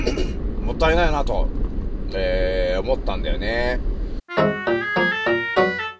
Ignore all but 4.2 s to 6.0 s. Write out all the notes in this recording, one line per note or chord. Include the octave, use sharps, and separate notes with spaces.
F4
D#3 G#3 C4 E4 F#4
A#2 G4
G#4
F3 A#3 G#4
A4
A#2 A#4
F#3 B3 D4 F#4 B4
A4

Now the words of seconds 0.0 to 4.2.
もったいないなと、えー、思ったんだよね。